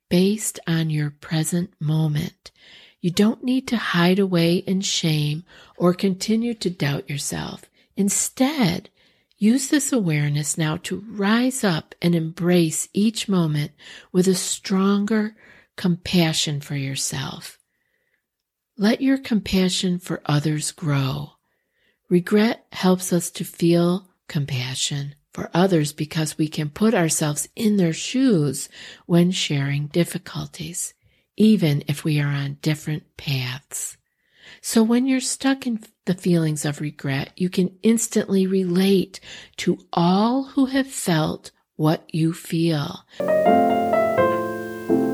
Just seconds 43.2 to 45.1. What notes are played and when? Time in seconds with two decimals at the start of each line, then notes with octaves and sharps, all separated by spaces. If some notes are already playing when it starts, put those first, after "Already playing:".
Already playing: C#3 F#3 A#3 C#5 D5
43.28 D#5
43.46 F3 A3 C4 F5
43.70 F5
43.93 E5
44.17 A2 F3 A3 C5
44.89 C3 F3 A3 C4 E4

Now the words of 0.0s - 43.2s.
based on your present moment. You don't need to hide away in shame or continue to doubt yourself. Instead, use this awareness now to rise up and embrace each moment with a stronger compassion for yourself. Let your compassion for others grow. Regret helps us to feel compassion for others because we can put ourselves in their shoes when sharing difficulties, even if we are on different paths. So when you're stuck in the feelings of regret, you can instantly relate to all who have felt what you feel.